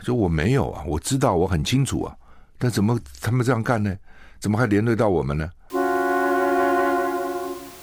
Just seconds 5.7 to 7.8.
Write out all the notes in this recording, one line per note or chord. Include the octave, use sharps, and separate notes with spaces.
C#4 F4 F#4 C6